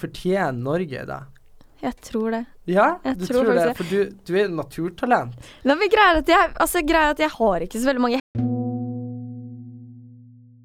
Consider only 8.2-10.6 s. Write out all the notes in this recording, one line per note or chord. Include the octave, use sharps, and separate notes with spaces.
A#2 B3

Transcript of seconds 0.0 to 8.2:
Fortjener Norge deg? Jeg tror det. Ja, Jeg du tror tror, det, for du, du er naturtalent. Nei, men greia er at jeg, altså, er at jeg har ikke så veldig mange